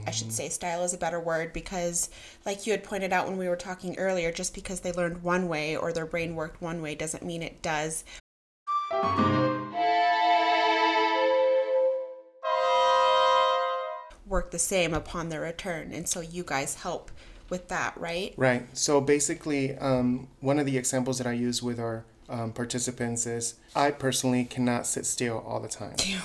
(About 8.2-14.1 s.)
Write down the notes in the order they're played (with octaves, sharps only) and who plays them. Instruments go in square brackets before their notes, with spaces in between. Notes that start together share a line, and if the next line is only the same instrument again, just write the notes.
[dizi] D6
[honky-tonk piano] G4 E5
[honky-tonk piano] F#2 [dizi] C#6
[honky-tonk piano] G#2 C3 G#3 [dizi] D6
[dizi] C5
[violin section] E4 A4 [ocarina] F5
[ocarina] C5
[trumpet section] C5 D#5 F5 B5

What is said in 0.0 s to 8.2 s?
I should say style is a better word because, like you had pointed out when we were talking earlier, just because they learned one way or their brain worked one way doesn't mean it does